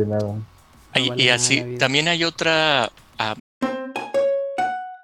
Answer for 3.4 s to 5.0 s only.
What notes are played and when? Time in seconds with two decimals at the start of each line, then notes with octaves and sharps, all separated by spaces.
3.62 C4
3.96 G#5
4.14 C#5
4.58 F#5